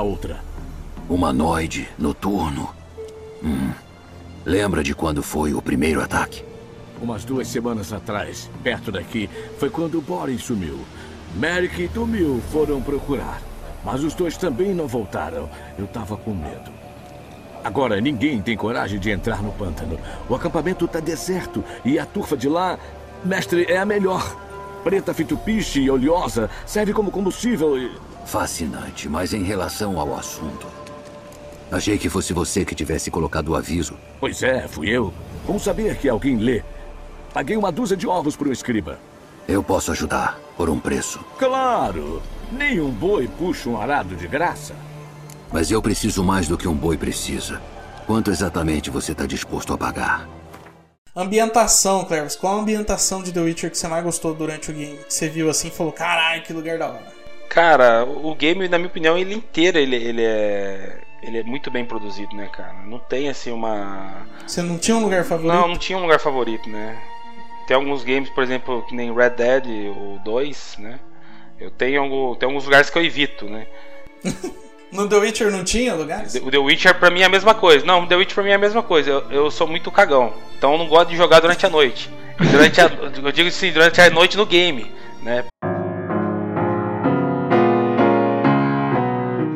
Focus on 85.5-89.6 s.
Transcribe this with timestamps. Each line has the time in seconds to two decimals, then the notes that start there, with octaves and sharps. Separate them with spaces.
85.62 G#1 F#2 F3
86.09 G#1 G#2 F3 G#3
86.56 A#1 G#2 F3 G#3
87.03 F#2 C#3 F3 B3
87.50 A#2 G#3 B3 F4
87.97 A#2 G#3 C#4 F4 A#4
88.44 C#2 C#3 G#3
88.91 B2 F#3 B3
89.39 D#3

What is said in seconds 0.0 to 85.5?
outra. Humanoide, noturno. Hum. Lembra de quando foi o primeiro ataque? Umas duas semanas atrás, perto daqui, foi quando Boris sumiu. Merrick e Tumil foram procurar. Mas os dois também não voltaram. Eu tava com medo. Agora ninguém tem coragem de entrar no pântano. O acampamento tá deserto e a turfa de lá, mestre, é a melhor. Preta fitupiche e oleosa, serve como combustível e. Fascinante, mas em relação ao assunto. Achei que fosse você que tivesse colocado o aviso. Pois é, fui eu. Como saber que alguém lê? Paguei uma dúzia de ovos para o escriba. Eu posso ajudar, por um preço. Claro! Nem um boi puxa um arado de graça. Mas eu preciso mais do que um boi precisa. Quanto exatamente você está disposto a pagar? Ambientação, Cleves. Qual a ambientação de The Witcher que você mais gostou durante o game? Que você viu assim e falou, caralho, que lugar da hora. Cara, o game, na minha opinião, ele inteiro ele, ele é ele é muito bem produzido, né, cara? Não tem assim uma. Você não tinha um lugar favorito? Não, não tinha um lugar favorito, né? Tem alguns games, por exemplo, que nem Red Dead ou 2, né? Eu tenho, tenho alguns lugares que eu evito, né? no The Witcher não tinha lugares? O The Witcher pra mim é a mesma coisa. Não, o The Witcher pra mim é a mesma coisa. Eu, eu sou muito cagão. Então eu não gosto de jogar durante a noite. Durante a, eu digo assim, durante a noite no game. Né?